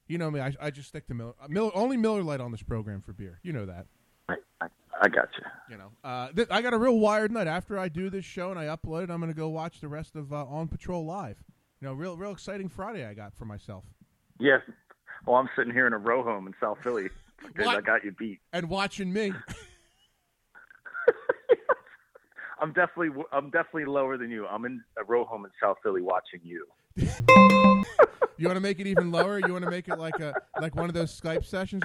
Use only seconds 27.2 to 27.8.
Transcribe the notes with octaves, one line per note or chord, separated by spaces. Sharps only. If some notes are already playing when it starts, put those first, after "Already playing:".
Already playing: A#2
C5
G3
C5
G3